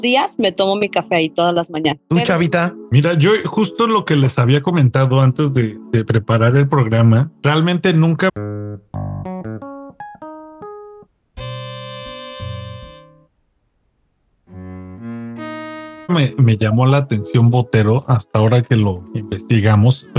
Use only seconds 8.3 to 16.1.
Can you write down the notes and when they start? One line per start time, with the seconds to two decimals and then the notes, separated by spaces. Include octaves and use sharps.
8.36 G#2
8.94 G1
9.25 F#3
9.44 A2
9.62 C#4
10.00 G#5
10.22 D#4
10.62 G#4
11.37 B2 G3 C5 D5
12.06 B3 D4
12.40 F#2 A#2
12.82 D#3 C#4
14.49 F#2
15.00 A#2
15.37 D#4